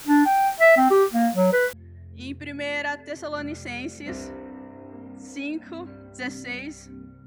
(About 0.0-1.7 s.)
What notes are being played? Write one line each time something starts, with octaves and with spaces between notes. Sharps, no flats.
D4
G5
E5
C4
G4
A#3
F#3
B4